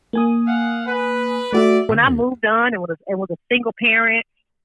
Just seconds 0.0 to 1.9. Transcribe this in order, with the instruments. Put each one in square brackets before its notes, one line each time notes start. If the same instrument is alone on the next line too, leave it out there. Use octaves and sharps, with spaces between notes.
[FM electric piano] A#3 G#5 D#6
[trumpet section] F5 F#5
B4
[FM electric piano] A3 F#4 [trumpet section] D5 E5